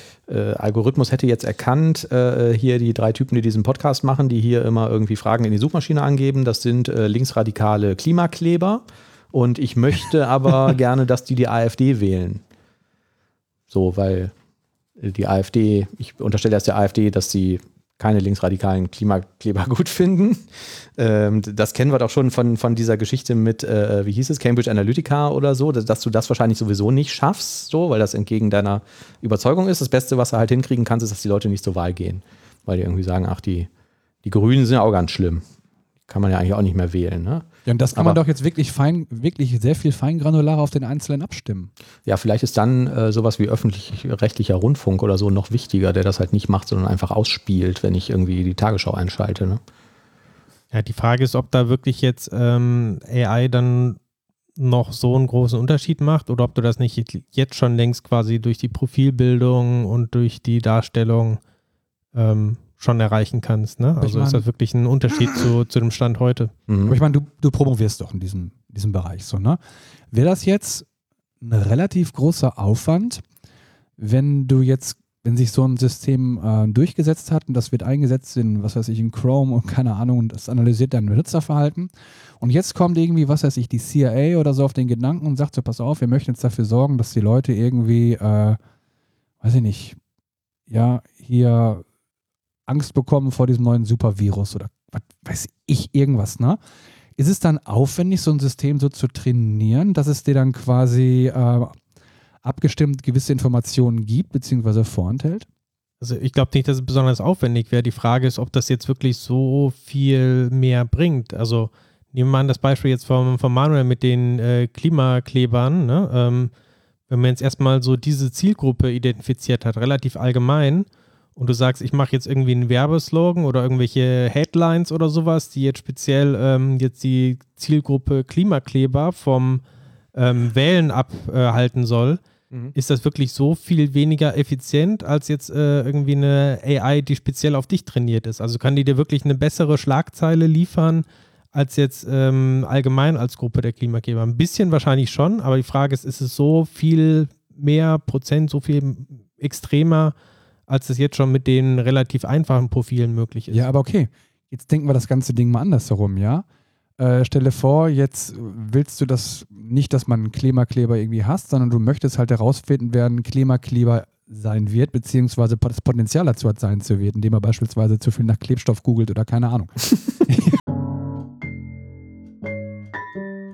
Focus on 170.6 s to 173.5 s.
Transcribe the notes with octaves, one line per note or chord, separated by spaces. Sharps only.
G1 C#3 C#4
F1 C7
G#2 C#5 C7
B5 A6 A#6
G3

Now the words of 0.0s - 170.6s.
äh, Algorithmus hätte jetzt erkannt, äh, hier die drei Typen, die diesen Podcast machen, die hier immer irgendwie Fragen in die Suchmaschine angeben, das sind äh, linksradikale Klimakleber. Und ich möchte aber gerne, dass die die AfD wählen. So, weil die AfD, ich unterstelle erst der AfD, dass sie keine linksradikalen Klimakleber gut finden. Ähm, das kennen wir doch schon von, von dieser Geschichte mit, äh, wie hieß es, Cambridge Analytica oder so, dass, dass, du das wahrscheinlich sowieso nicht schaffst, so, weil das entgegen deiner Überzeugung ist. Das Beste, was du halt hinkriegen kannst, ist, dass die Leute nicht zur Wahl gehen, weil die irgendwie sagen, ach, die, die Grünen sind ja auch ganz schlimm. Kann man ja eigentlich auch nicht mehr wählen. Ne? Ja, und das kann Aber, man doch jetzt wirklich fein, wirklich sehr viel feingranularer auf den Einzelnen abstimmen. Ja, vielleicht ist dann äh, sowas wie öffentlich-rechtlicher Rundfunk oder so noch wichtiger, der das halt nicht macht, sondern einfach ausspielt, wenn ich irgendwie die Tagesschau einschalte. Ne? Ja, die Frage ist, ob da wirklich jetzt ähm, AI dann noch so einen großen Unterschied macht oder ob du das nicht jetzt schon längst quasi durch die Profilbildung und durch die Darstellung ähm, schon erreichen kannst. Ne? Also mein, ist das wirklich ein Unterschied zu, zu dem Stand heute. Mhm. Aber ich meine, du, du promovierst doch in diesem, diesem Bereich so, ne? Wäre das jetzt ein relativ großer Aufwand, wenn du jetzt, wenn sich so ein System äh, durchgesetzt hat und das wird eingesetzt in, was weiß ich, in Chrome und keine Ahnung, und das analysiert dein Benutzerverhalten. Und jetzt kommt irgendwie, was weiß ich, die CIA oder so auf den Gedanken und sagt so, pass auf, wir möchten jetzt dafür sorgen, dass die Leute irgendwie, äh, weiß ich nicht, ja, hier Angst bekommen vor diesem neuen Supervirus oder was weiß ich, irgendwas, ne? Ist es dann aufwendig, so ein System so zu trainieren, dass es dir dann quasi äh, abgestimmt gewisse Informationen gibt, beziehungsweise vorenthält? Also ich glaube nicht, dass es besonders aufwendig wäre. Die Frage ist, ob das jetzt wirklich so viel mehr bringt. Also nehmen wir an das Beispiel jetzt von, von Manuel mit den äh, Klimaklebern. Ne? Ähm, wenn man jetzt erstmal so diese Zielgruppe identifiziert hat, relativ allgemein, und du sagst, ich mache jetzt irgendwie einen Werbeslogan oder irgendwelche Headlines oder sowas, die jetzt speziell ähm, jetzt die Zielgruppe Klimakleber vom ähm, Wählen abhalten soll, mhm. ist das wirklich so viel weniger effizient als jetzt äh, irgendwie eine AI, die speziell auf dich trainiert ist. Also kann die dir wirklich eine bessere Schlagzeile liefern als jetzt ähm, allgemein als Gruppe der Klimakleber. Ein bisschen wahrscheinlich schon, aber die Frage ist, ist es so viel mehr Prozent, so viel extremer, als es jetzt schon mit den relativ einfachen Profilen möglich ist. Ja, aber okay. Jetzt denken wir das ganze Ding mal andersherum, ja? Äh, stelle vor, jetzt willst du das nicht, dass man einen Klimakleber irgendwie hast, sondern du möchtest halt herausfinden, wer ein Klimakleber sein wird, beziehungsweise das Potenzial dazu hat sein zu werden, indem er beispielsweise zu viel nach Klebstoff googelt oder keine Ahnung.